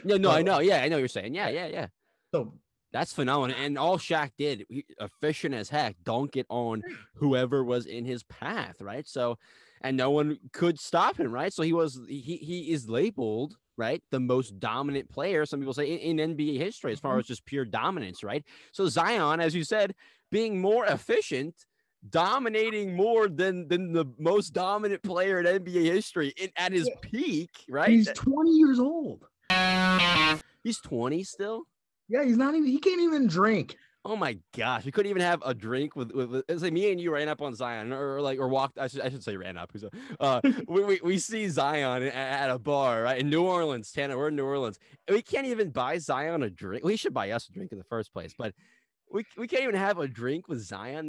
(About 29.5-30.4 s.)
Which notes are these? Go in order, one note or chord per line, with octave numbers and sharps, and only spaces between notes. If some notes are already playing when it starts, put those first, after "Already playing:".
Already playing: F#3
F3
D#3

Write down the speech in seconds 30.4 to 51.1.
He's 20 still. Yeah, he's not even he can't even drink. Oh my gosh, we couldn't even have a drink with, with, with it's like me and you ran up on Zion or, like or walked. I should I should say ran up. Uh, we, we we see Zion at a bar right in New Orleans, Tanner. We're in New Orleans. We can't even buy Zion a drink. Well, he should buy us a drink in the first place, but we we can't even have a drink with Zion.